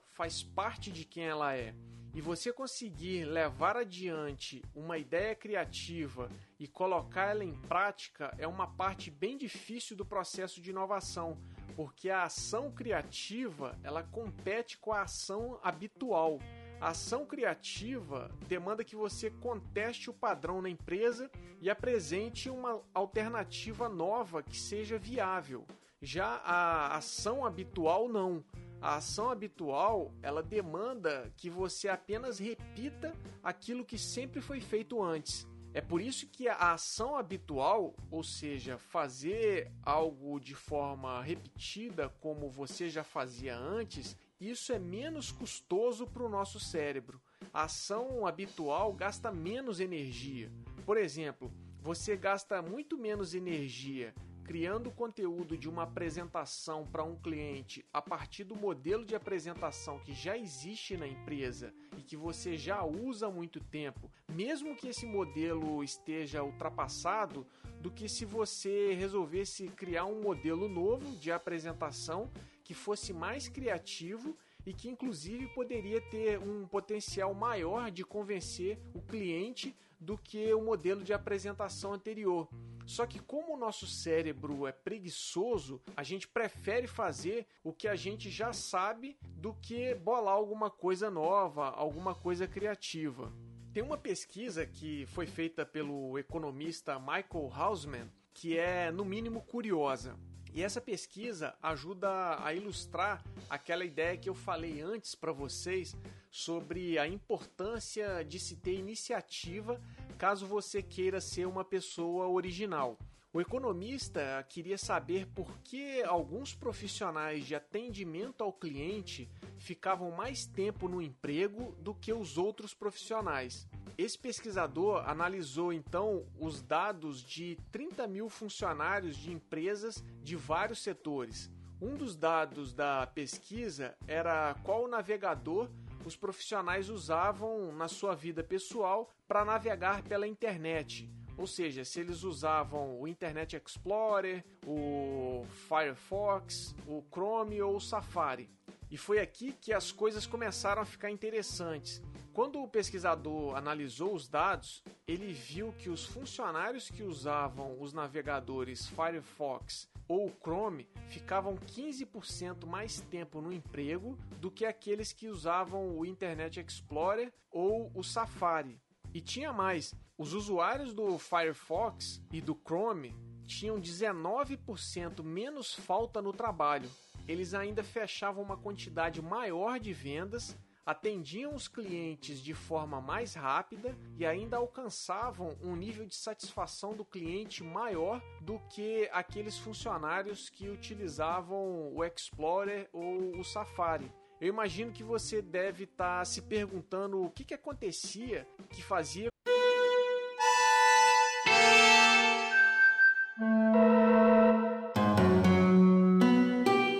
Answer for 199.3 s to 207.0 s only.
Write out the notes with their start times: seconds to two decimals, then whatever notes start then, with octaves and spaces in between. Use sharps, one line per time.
199.46 B4
200.40 B4 A5 B5
201.47 A#3 G4 A4
202.52 G6
203.39 A3
203.74 A#4 B4 E5
204.96 G#2
205.17 F#2
205.44 F#3
206.21 B3
206.66 G4